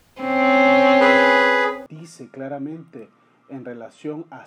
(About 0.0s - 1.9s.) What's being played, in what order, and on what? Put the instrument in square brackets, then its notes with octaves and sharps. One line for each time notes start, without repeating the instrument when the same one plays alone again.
[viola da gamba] C4 C#4
[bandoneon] G#4 B4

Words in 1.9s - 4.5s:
dice claramente en relación a